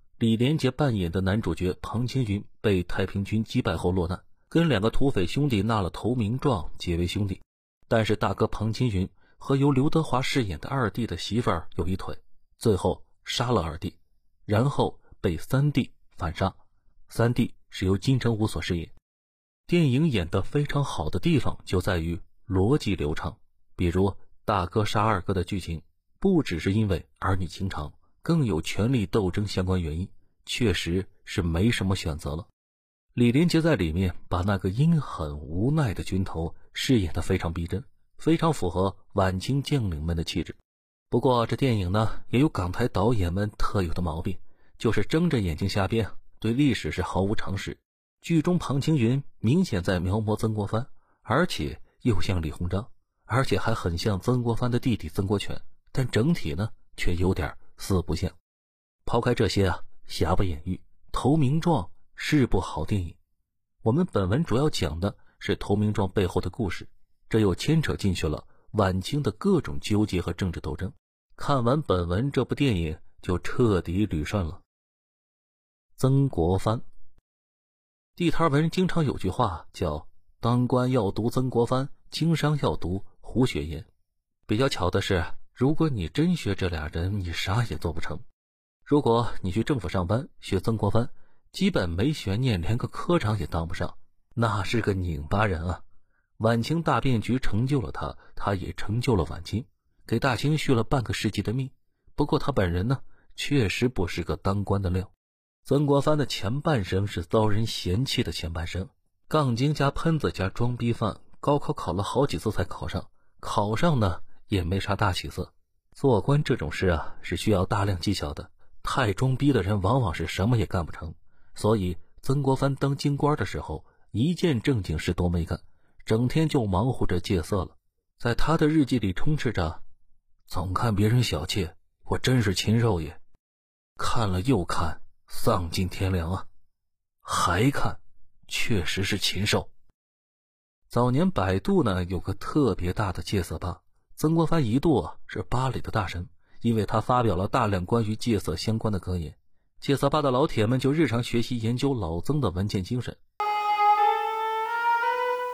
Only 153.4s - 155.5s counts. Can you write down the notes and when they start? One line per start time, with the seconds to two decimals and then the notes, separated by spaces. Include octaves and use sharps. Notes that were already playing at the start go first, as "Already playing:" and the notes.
Already playing: G#4
153.98 A4
154.67 A#4
155.02 B4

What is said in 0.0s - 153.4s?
李连杰扮演的男主角庞青云被太平军击败后落难。跟两个土匪兄弟纳了投名状，结为兄弟。但是大哥庞青云和由刘德华饰演的二弟的媳妇儿有一腿，最后杀了二弟，然后被三弟反杀。三弟是由金城武所饰演。电影演得非常好的地方就在于逻辑流畅。比如大哥杀二哥的剧情，不只是因为儿女情长，更有权力斗争相关原因，确实是没什么选择了。李连杰在里面把那个阴狠无奈的军头饰演的非常逼真，非常符合晚清将领们的气质。不过这电影呢也有港台导演们特有的毛病，就是睁着眼睛瞎编，对历史是毫无常识。剧中庞青云明显在描摹曾国藩，而且又像李鸿章，而且还很像曾国藩的弟弟曾国荃，但整体呢却有点四不像。抛开这些啊，瑕不掩瑜，投名状。是部好电影。我们本文主要讲的是投名状背后的故事，这又牵扯进去了晚清的各种纠结和政治斗争。看完本文，这部电影就彻底捋顺了。曾国藩，地摊文经常有句话叫“当官要读曾国藩，经商要读胡雪岩”。比较巧的是，如果你真学这俩人，你啥也做不成。如果你去政府上班，学曾国藩。基本没悬念，连个科长也当不上，那是个拧巴人啊！晚清大变局成就了他，他也成就了晚清，给大清续了半个世纪的命。不过他本人呢，确实不是个当官的料。曾国藩的前半生是遭人嫌弃的前半生，杠精加喷子加装逼犯，高考考了好几次才考上，考上呢也没啥大起色。做官这种事啊，是需要大量技巧的，太装逼的人往往是什么也干不成。所以，曾国藩当京官的时候，一件正经事都没干，整天就忙活着戒色了。在他的日记里充斥着：“总看别人小妾，我真是禽兽也；看了又看，丧尽天良啊！还看，确实是禽兽。”早年百度呢有个特别大的戒色吧，曾国藩一度啊是吧里的大神，因为他发表了大量关于戒色相关的格言。戒色吧的老铁们就日常学习研究老曾的文件精神。